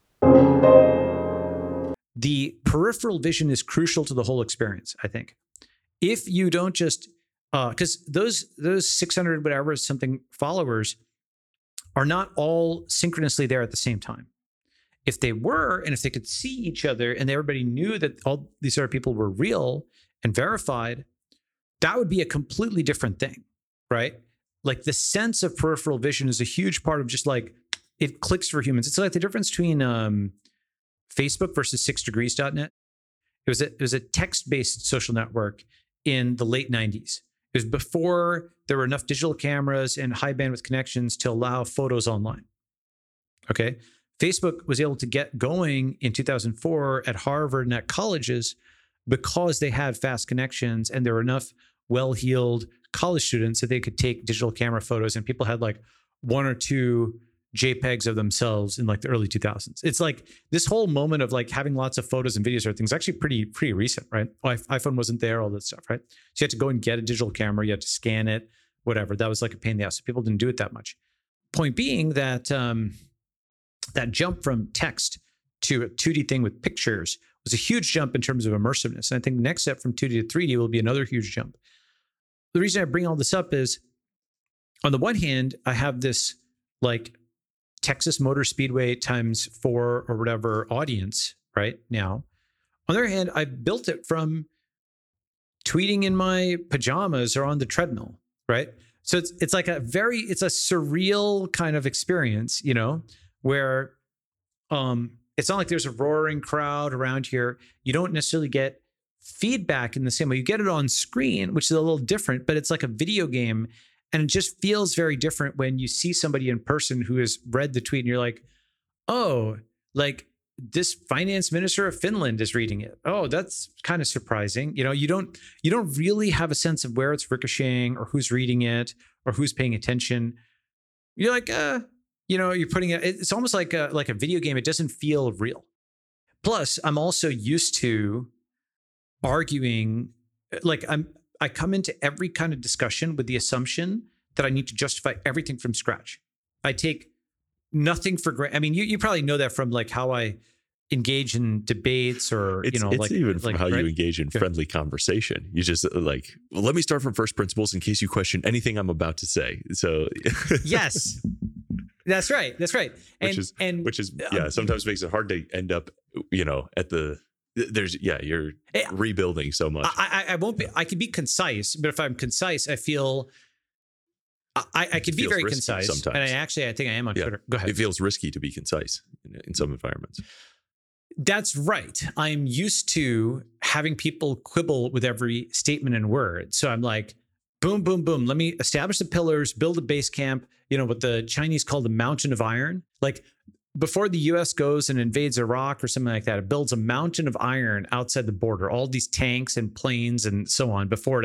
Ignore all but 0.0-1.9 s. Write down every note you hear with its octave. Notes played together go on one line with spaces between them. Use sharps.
F1 F2 C#3 F3 G#4 C5
C5 D#5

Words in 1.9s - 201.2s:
the peripheral vision is crucial to the whole experience, I think. If you don't just because uh, those those 600 whatever something followers are not all synchronously there at the same time if they were and if they could see each other and everybody knew that all these other people were real and verified that would be a completely different thing right? Like the sense of peripheral vision is a huge part of just like it clicks for humans. It's like the difference between um, facebook versus six degrees.net it was a, it was a text-based social network in the late 90s it was before there were enough digital cameras and high bandwidth connections to allow photos online okay Facebook was able to get going in 2004 at Harvard and at colleges because they had fast connections and there were enough well heeled college students that they could take digital camera photos. And people had like one or two JPEGs of themselves in like the early 2000s. It's like this whole moment of like having lots of photos and videos or things actually pretty pretty recent, right? iPhone wasn't there, all that stuff, right? So you had to go and get a digital camera, you had to scan it, whatever. That was like a pain in the ass. So people didn't do it that much. Point being that um, that jump from text to a 2D thing with pictures was a huge jump in terms of immersiveness. And I think the next step from 2D to 3D will be another huge jump. The reason I bring all this up is on the one hand, I have this like Texas Motor Speedway times four or whatever audience right now. On the other hand, I built it from tweeting in my pajamas or on the treadmill, right? So it's it's like a very it's a surreal kind of experience, you know where um, it's not like there's a roaring crowd around here. You don't necessarily get feedback in the same way. You get it on screen, which is a little different, but it's like a video game. And it just feels very different when you see somebody in person who has read the tweet and you're like, oh, like this finance minister of Finland is reading it. Oh, that's kind of surprising. You know, you don't you don't really have a sense of where it's ricocheting or who's reading it or who's paying attention. You're like, uh, you know, you're putting it. It's almost like a like a video game. It doesn't feel real. Plus, I'm also used to arguing. Like I'm, I come into every kind of discussion with the assumption that I need to justify everything from scratch. I take nothing for granted. I mean, you you probably know that from like how I engage in debates or it's, you know it's like even from like, how right? you engage in friendly conversation you just uh, like well let me start from first principles in case you question anything i'm about to say so yes, that's right. That's right. And Which is- and which is Um, yeah sometimes makes it hard to end up you know at the there's yeah you're Eh, rebuilding so much I, I, I won't be. I can be concise, but if I'm concise, I feel. I, I can be very concise, sometimes. and I actually I think I am on Yeah. Twitter. Go ahead. it feels risky to be concise in, in some environments That's right. I'm used to having people quibble with every statement and word. So I'm like, boom, boom, boom. Let me establish the pillars, build a base camp, you know, what the Chinese call the mountain of iron. Like before the US goes and invades Iraq or something like that, it builds a mountain of iron outside the border, all these tanks and planes and so on before it